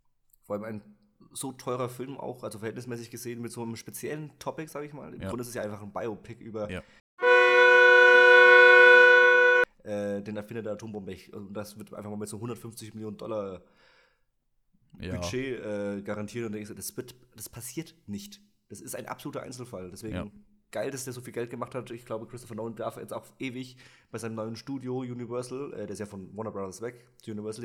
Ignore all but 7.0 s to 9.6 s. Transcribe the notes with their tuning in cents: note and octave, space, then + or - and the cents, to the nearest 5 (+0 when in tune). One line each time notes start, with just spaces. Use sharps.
F#4 -30 B4 +0